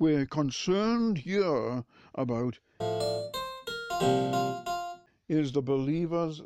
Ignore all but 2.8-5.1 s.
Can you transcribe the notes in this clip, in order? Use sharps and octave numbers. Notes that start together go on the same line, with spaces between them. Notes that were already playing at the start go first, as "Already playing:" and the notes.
Already playing: A2 F3
D5
C5
A#4
F4
C2 A#2 F3 G4
F4
F4